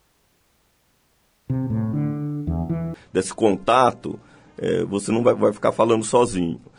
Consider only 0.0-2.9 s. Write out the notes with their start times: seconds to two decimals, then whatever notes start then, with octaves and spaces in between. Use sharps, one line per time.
1.50 C3
1.70 A2
1.93 D3
2.47 E2
2.69 E3